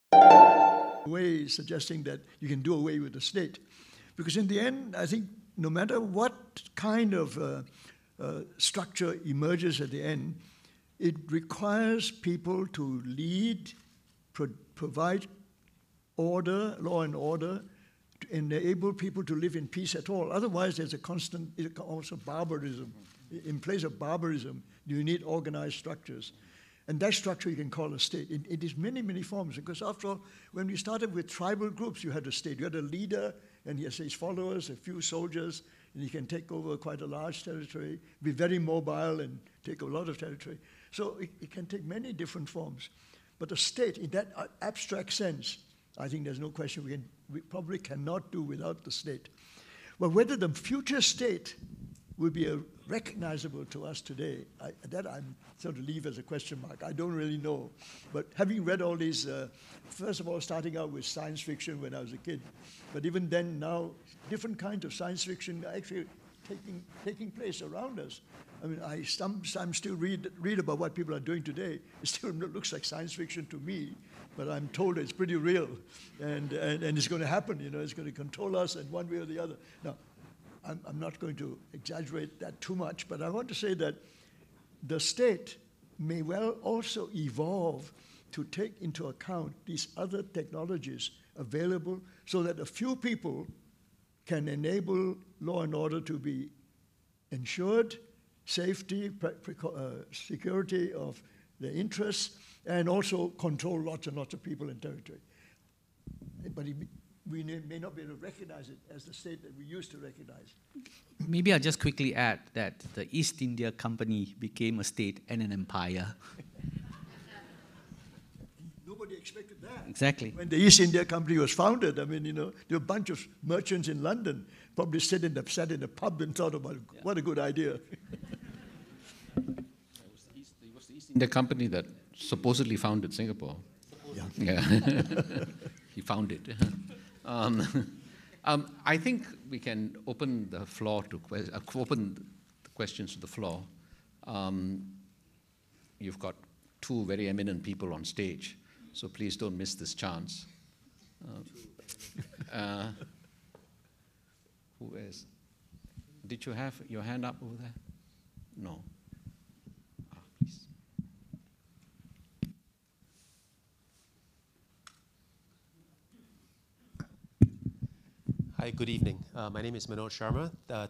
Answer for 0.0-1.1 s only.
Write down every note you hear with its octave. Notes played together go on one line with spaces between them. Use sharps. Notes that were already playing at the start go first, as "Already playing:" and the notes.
G5
F5
A5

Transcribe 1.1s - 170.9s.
way suggesting that you can do away with the state. Because in the end, I think no matter what kind of uh, uh, structure emerges at the end, it requires people to lead, pro- provide order, law and order, to enable people to live in peace at all. Otherwise, there's a constant, also barbarism. In place of barbarism, you need organized structures. And that structure you can call a state. It, it is many, many forms. Because after all, when we started with tribal groups, you had a state. You had a leader, and he has his followers, a few soldiers, and he can take over quite a large territory, be very mobile, and take a lot of territory. So it, it can take many different forms. But a state, in that abstract sense, I think there's no question we, can, we probably cannot do without the state. But whether the future state will be a recognizable to us today, I, that I'm sort of leave as a question mark. I don't really know. But having read all these, uh, first of all, starting out with science fiction when I was a kid, but even then, now, different kinds of science fiction are actually taking, taking place around us. I mean, I sometimes still read, read about what people are doing today. It still looks like science fiction to me, but I'm told it's pretty real. And, and, and it's going to happen, you know, it's going to control us in one way or the other. Now, I'm, I'm not going to exaggerate that too much, but I want to say that the state may well also evolve to take into account these other technologies available so that a few people can enable law and order to be ensured, safety, uh, security of the interests, and also control lots and lots of people and territory. But it, we may not be able to recognize it as the state that we used to recognize. Maybe I'll just quickly add that the East India Company became a state and an empire. Nobody expected that. Exactly. When the East India Company was founded, I mean, you know, there were a bunch of merchants in London probably sat in the, sat in a pub and thought about yeah. what a good idea. it, was the East, it was the East India Company that supposedly founded Singapore. Yeah. yeah. he found it. Um, um, I think we can open the floor to que- uh, open the questions to the floor. Um, you've got two very eminent people on stage, so please don't miss this chance. Uh, uh, who is? Did you have your hand up over there? No. Hi, good evening. Uh, my name is Manoj Sharma. Uh,